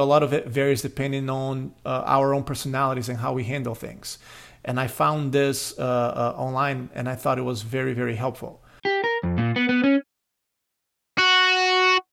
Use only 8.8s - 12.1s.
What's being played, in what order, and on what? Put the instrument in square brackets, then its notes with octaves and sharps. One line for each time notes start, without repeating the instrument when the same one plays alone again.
[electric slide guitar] G4
A#4
F2
A#2
B3
B3
C#4
[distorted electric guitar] F#4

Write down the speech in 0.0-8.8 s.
a lot of it varies depending on uh, our own personalities and how we handle things. And I found this uh, uh, online and I thought it was very, very helpful.